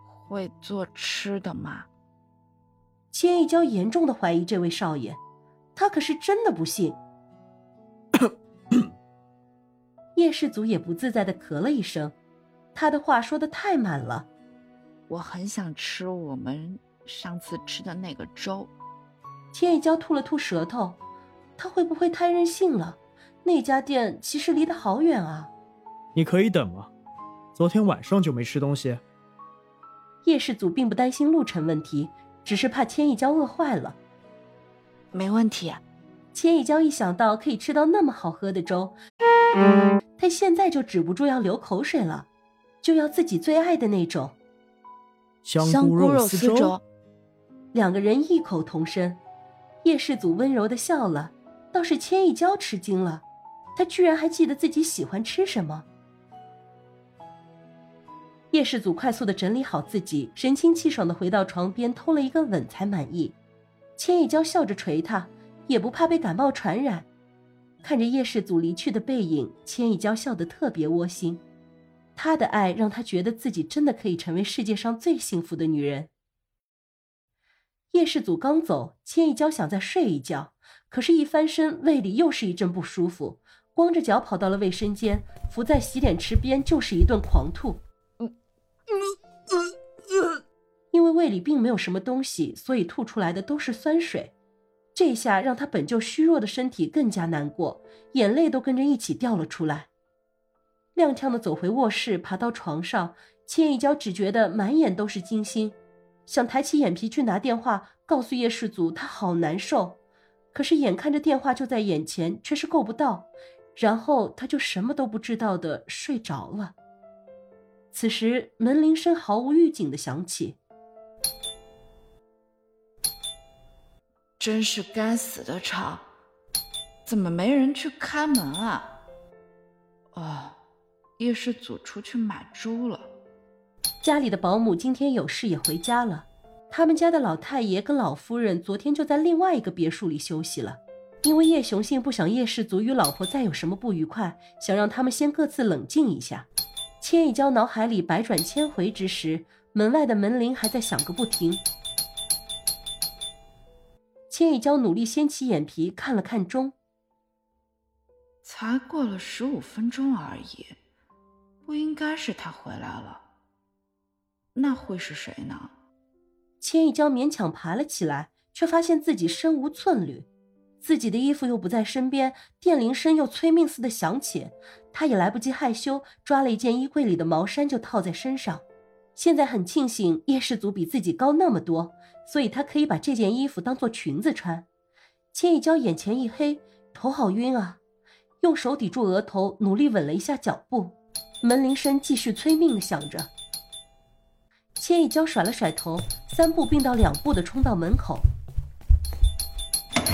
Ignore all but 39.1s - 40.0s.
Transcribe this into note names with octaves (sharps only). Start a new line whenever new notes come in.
A#4
G3 G#3